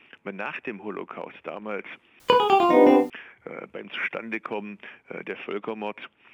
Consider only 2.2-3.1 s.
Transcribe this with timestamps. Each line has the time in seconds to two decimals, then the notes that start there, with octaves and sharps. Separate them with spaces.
2.30 B4
2.40 G#4
2.50 G4
2.60 F4
2.70 F3 B3 D4 D#4 G4 B4
2.87 C4